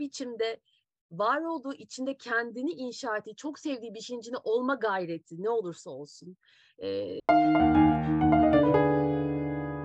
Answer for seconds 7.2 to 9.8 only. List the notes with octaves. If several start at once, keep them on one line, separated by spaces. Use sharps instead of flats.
D#3 F5
D#3
F5
D#2 F#5
D#2 G#5
D#3
D#3
D#2 F#5
F5
D#2
D#5
D3 D5
B4
D3
G#4